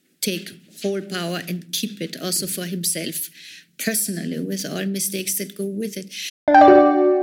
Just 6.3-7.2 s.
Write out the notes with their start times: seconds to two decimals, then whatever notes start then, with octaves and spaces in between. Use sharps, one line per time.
6.48 D4
6.54 G5
6.61 D5
6.68 F#4